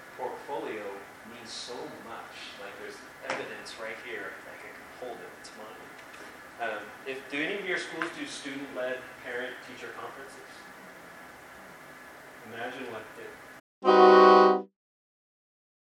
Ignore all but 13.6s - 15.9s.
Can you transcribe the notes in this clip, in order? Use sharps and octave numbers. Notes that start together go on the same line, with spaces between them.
G3 C4 D#4 F#4 B4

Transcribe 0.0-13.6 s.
portfolio means so much. Like there's evidence right here. Like I can hold it. It's mine. Um, if do any of your schools do student-led parent-teacher conferences? Imagine what it,